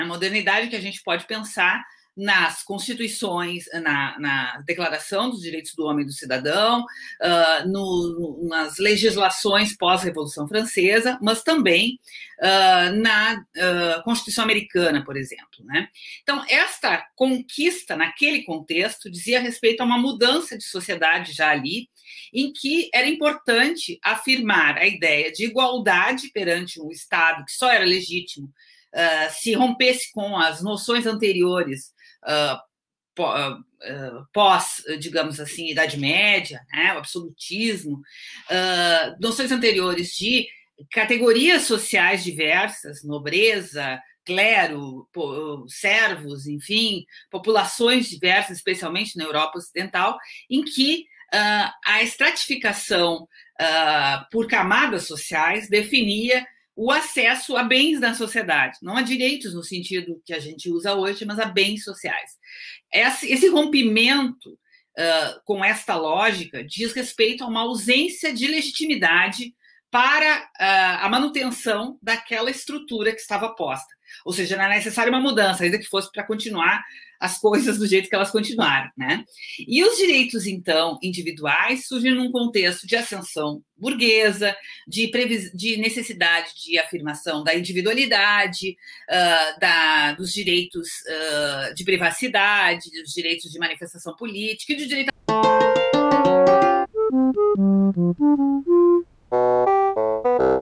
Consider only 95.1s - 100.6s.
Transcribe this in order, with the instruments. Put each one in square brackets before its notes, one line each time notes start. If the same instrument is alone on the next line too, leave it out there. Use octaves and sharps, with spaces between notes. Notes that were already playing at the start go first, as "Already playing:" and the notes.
[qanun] A3
C5
A#4
F5
D4
C#4
F#3
G4
F4
[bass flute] A4
C4
G#4
G3
F3
D4
C#4
F4
[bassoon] B2
G4
A2
B3
C2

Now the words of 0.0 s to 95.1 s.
A modernidade que a gente pode pensar nas constituições, na, na, Declaração dos Direitos do Homem e do Cidadão, uh, no, nas legislações pós-Revolução Francesa, mas também uh, na uh, Constituição Americana, por exemplo. Né? Então, esta conquista, naquele contexto, dizia respeito a uma mudança de sociedade já ali, em que era importante afirmar a ideia de igualdade perante um Estado que só era legítimo Uh, se rompesse com as noções anteriores pós, digamos assim, Idade Média, né, o absolutismo, uh, noções anteriores de categorias sociais diversas, nobreza, clero, servos, enfim, populações diversas, especialmente na Europa Ocidental, em que uh, a estratificação uh, por camadas sociais definia o acesso a bens da sociedade, não a direitos no sentido que a gente usa hoje, mas a bens sociais. Esse rompimento uh, com esta lógica diz respeito a uma ausência de legitimidade para uh, a manutenção daquela estrutura que estava posta. Ou seja, não é necessária uma mudança, ainda que fosse para continuar as coisas do jeito que elas continuaram, né? E os direitos, então, individuais surgem num contexto de ascensão burguesa, de, de necessidade de afirmação da individualidade, uh, da, dos direitos uh, de privacidade, dos direitos de manifestação política e do direito